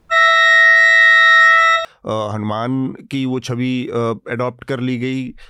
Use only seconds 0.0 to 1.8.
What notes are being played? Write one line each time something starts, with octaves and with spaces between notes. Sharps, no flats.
E5 A#6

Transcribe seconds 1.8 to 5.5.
हनुमान की वो छवि एडॉप्ट कर ली गई,